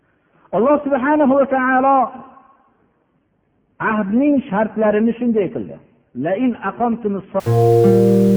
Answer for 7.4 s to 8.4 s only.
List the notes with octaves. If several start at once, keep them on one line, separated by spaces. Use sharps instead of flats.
A#2
G3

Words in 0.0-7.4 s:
Alloh subhana va taolo ahdning shartlarini shunday qildi.